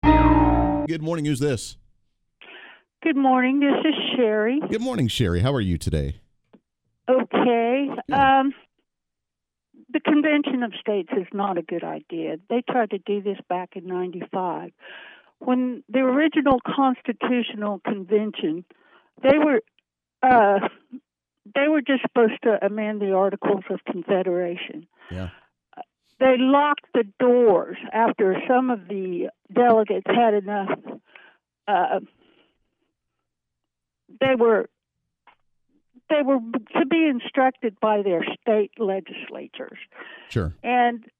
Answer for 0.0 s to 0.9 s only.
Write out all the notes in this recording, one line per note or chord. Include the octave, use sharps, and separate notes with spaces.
A#1 D4 D#4 D#5